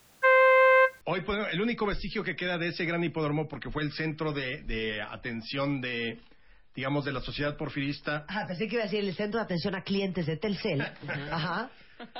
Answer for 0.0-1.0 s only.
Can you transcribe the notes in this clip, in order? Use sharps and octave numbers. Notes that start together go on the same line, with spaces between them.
C5